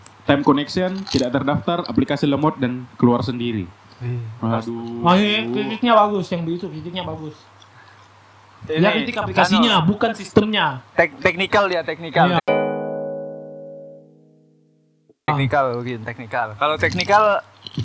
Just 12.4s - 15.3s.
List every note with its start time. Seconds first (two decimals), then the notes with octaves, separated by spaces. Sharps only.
12.48 D#3 G#3 B3 C#5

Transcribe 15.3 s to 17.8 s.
teknikal mungkin teknikal. Kalau teknikal